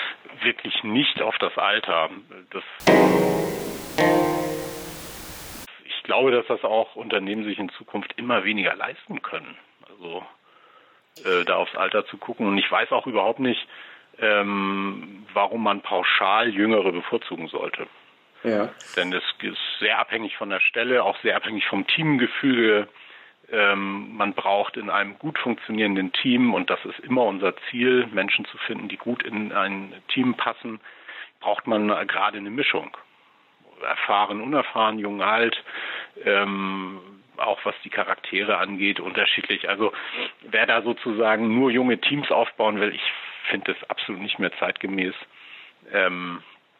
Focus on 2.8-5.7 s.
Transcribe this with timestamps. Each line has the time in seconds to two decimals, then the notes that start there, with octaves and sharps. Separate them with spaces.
2.87 C3 D#3 E3 F#3 G#3
3.98 D#3 F3